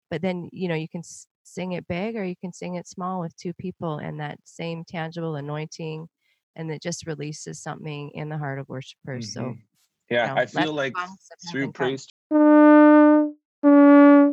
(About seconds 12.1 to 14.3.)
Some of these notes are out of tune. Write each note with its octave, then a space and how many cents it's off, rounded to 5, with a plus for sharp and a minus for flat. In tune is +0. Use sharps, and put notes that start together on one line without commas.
D4 +40
D4 -45